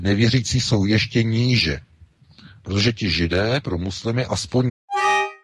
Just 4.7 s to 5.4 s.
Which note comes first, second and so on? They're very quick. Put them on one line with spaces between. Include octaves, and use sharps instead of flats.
G#5 G4 D#5